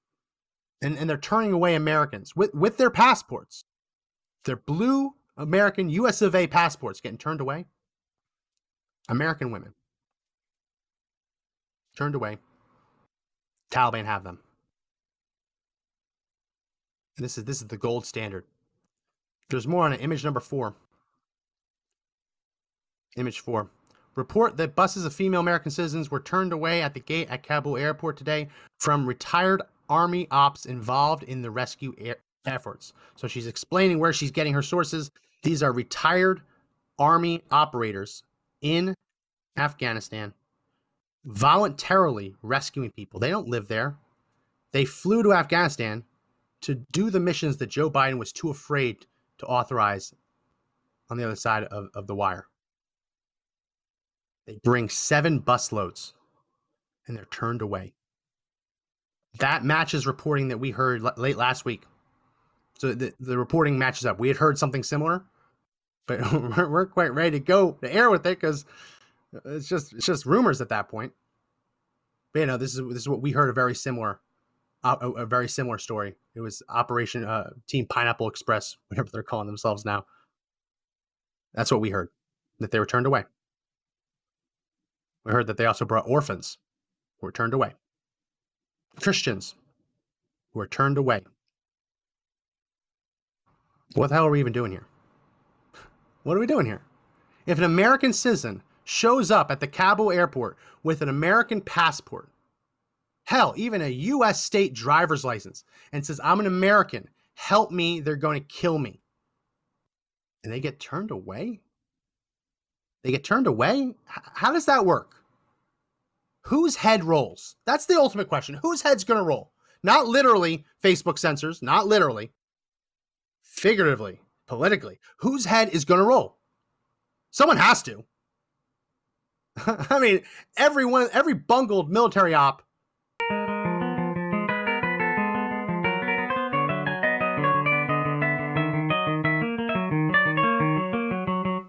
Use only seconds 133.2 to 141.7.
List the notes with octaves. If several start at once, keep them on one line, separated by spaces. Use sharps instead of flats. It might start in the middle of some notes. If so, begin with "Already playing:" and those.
Already playing: A#4
G#3
G#3
F3
B3
F3
F3
G#3
G#3 B4
B3 A#4
F3 B4
B3 A4
G#3
B3
G#3
F3
F#3 A#4
B3
A#4
B3
C5
B3
D3 C#5
F#3 E5
F#3 G#5
B3 D#5
F#3 D#5
D3
C#5
D3
D5
B3
D3 D#5
D3
B3 E5
D3
D#3 E5
D#3
F#3 D#5
D#3
D#3 E5
A#3
A#3
E5
F#3
D#3
F#3 D5
D#3
C#5
A#3
D#3
F#3
A#3
F#3
F#3
F#3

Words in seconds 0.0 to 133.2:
And, and they're turning away Americans with, with their passports. Their blue American US of A passports getting turned away. American women turned away. Taliban have them. And this is this is the gold standard. There's more on it. Image number four. Image four. Report that buses of female American citizens were turned away at the gate at Kabul airport today from retired Army ops involved in the rescue efforts. So she's explaining where she's getting her sources. These are retired Army operators in Afghanistan voluntarily rescuing people. They don't live there. They flew to Afghanistan to do the missions that Joe Biden was too afraid to authorize on the other side of, of the wire. They bring seven busloads and they're turned away. That matches reporting that we heard l- late last week. So the, the reporting matches up. We had heard something similar, but we're, we're quite ready to go to air with it because it's just it's just rumors at that point. But you know, this is this is what we heard a very similar a, a very similar story. It was Operation uh, Team Pineapple Express, whatever they're calling themselves now. That's what we heard that they were turned away. We heard that they also brought orphans were turned away, Christians who are turned away. What the hell are we even doing here? What are we doing here? If an American citizen shows up at the Kabul airport with an American passport, hell, even a U.S. state driver's license, and says, I'm an American, help me, they're going to kill me. And they get turned away? They get turned away? How does that work? Whose head rolls? That's the ultimate question. Whose head's going to roll? Not literally Facebook censors, not literally, figuratively, politically. Whose head is going to roll? Someone has to. I mean, everyone, every bungled military op